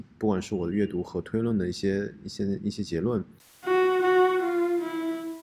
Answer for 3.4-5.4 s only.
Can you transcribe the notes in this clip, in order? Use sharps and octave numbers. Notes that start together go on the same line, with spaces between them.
F#4
F#4
F4
E4